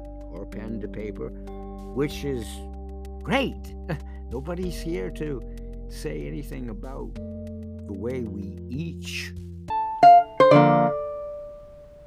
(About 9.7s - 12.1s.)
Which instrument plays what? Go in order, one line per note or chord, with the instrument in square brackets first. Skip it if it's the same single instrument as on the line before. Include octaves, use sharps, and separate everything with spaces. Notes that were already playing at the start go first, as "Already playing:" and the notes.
Already playing: [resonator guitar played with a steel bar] A5
F5
C5
D3 F3 A#3 D5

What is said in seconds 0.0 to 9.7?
or pen to paper, which is great. Nobody's here to say anything about the way we each